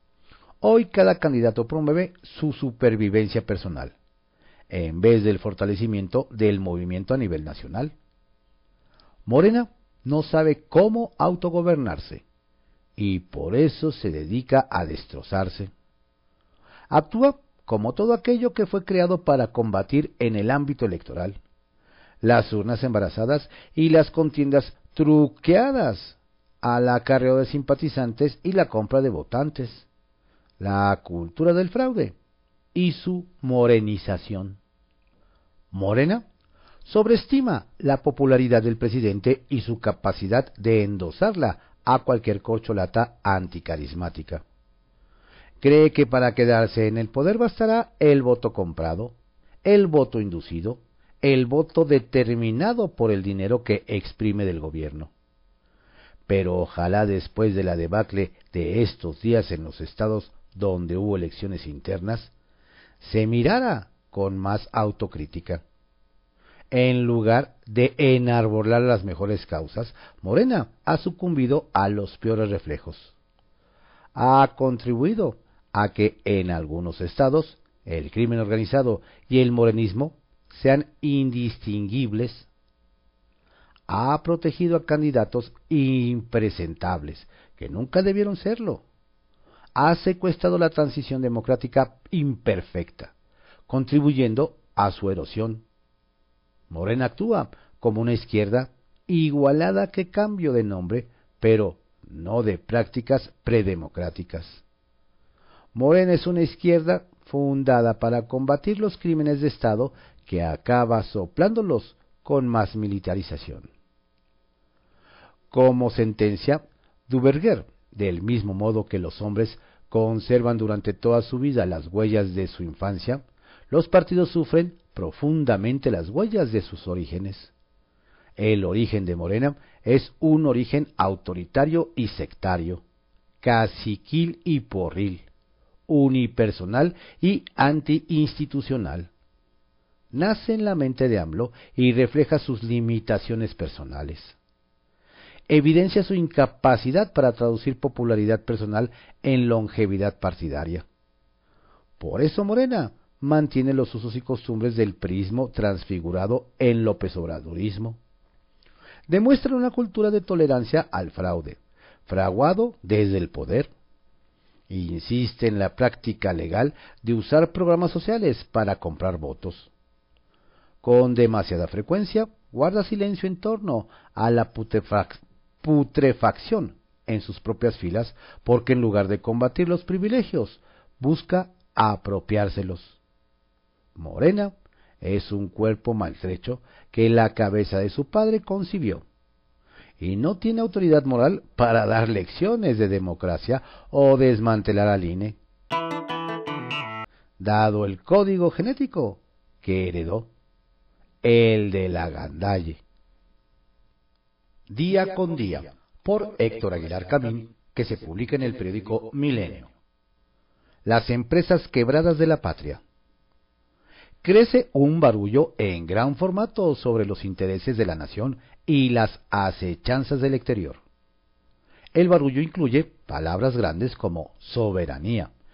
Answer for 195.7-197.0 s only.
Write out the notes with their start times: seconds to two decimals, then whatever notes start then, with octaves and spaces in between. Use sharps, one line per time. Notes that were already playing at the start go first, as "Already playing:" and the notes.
195.72 E3 E4
195.91 D4
196.09 E3 B3
196.28 A3
196.47 D3 E3
196.59 B2
196.70 D3
196.81 B2
196.84 A2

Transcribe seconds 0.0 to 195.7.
Hoy cada candidato promueve su supervivencia personal, en vez del fortalecimiento del movimiento a nivel nacional. Morena no sabe cómo autogobernarse y por eso se dedica a destrozarse. Actúa como todo aquello que fue creado para combatir en el ámbito electoral. Las urnas embarazadas y las contiendas truqueadas al acarreo de simpatizantes y la compra de votantes. La cultura del fraude y su morenización. Morena sobreestima la popularidad del presidente y su capacidad de endosarla a cualquier corcholata anticarismática cree que para quedarse en el poder bastará el voto comprado, el voto inducido, el voto determinado por el dinero que exprime del gobierno. Pero ojalá después de la debacle de estos días en los estados donde hubo elecciones internas, se mirara con más autocrítica. En lugar de enarbolar las mejores causas, Morena ha sucumbido a los peores reflejos. Ha contribuido a que en algunos estados el crimen organizado y el morenismo sean indistinguibles, ha protegido a candidatos impresentables que nunca debieron serlo, ha secuestrado la transición democrática imperfecta, contribuyendo a su erosión. Morena actúa como una izquierda igualada que cambio de nombre, pero no de prácticas predemocráticas. Morena es una izquierda fundada para combatir los crímenes de Estado que acaba soplándolos con más militarización. Como sentencia, Duverger, del mismo modo que los hombres conservan durante toda su vida las huellas de su infancia, los partidos sufren profundamente las huellas de sus orígenes. El origen de Morena es un origen autoritario y sectario, caciquil y porril, unipersonal y antiinstitucional. Nace en la mente de AMLO y refleja sus limitaciones personales. Evidencia su incapacidad para traducir popularidad personal en longevidad partidaria. Por eso Morena mantiene los usos y costumbres del prismo transfigurado en López Obradorismo. Demuestra una cultura de tolerancia al fraude, fraguado desde el poder, insiste en la práctica legal de usar programas sociales para comprar votos. Con demasiada frecuencia, guarda silencio en torno a la putrefacción en sus propias filas porque en lugar de combatir los privilegios, busca apropiárselos. Morena es un cuerpo maltrecho que la cabeza de su padre concibió y no tiene autoridad moral para dar lecciones de democracia o desmantelar al INE,